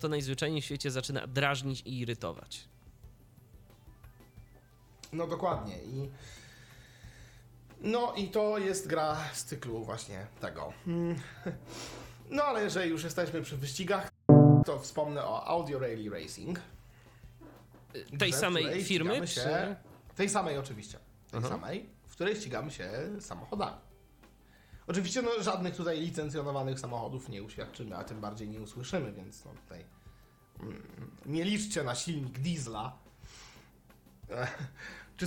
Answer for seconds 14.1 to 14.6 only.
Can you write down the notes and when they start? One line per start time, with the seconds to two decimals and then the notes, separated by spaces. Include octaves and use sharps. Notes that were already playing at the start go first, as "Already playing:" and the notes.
14.29 B2 D3